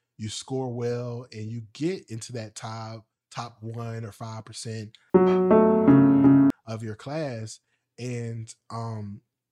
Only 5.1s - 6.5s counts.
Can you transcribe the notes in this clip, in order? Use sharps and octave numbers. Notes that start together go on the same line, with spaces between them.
F#3
A3
C#3
C#3